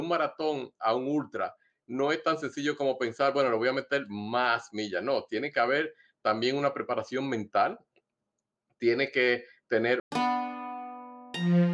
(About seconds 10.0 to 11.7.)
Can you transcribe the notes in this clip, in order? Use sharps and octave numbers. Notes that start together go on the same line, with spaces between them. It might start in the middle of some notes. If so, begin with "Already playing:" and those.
B3 D4
F3 A#5